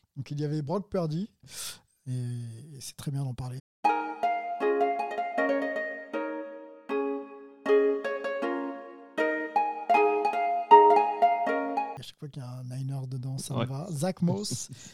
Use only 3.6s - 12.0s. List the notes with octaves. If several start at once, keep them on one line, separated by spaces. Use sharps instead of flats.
D#4 A#4 G#5
F5
C#4 F4 G#4 D#5
F5
G#5
D#5
F5
C#4 A#4 D#5
C#5
D#5
D#5
D#4 A#4 C#5
C#4 G#4
C#4 G#4 D#5
C#5
C#5
C#4 F4 A#4
D#4 A#4 D#5
G#5
F5
D#4 G#4 G#5
G#5
F5
D#4 G#4 A#5
F5
G#5
F5
C#4 A#4 D#5
G#5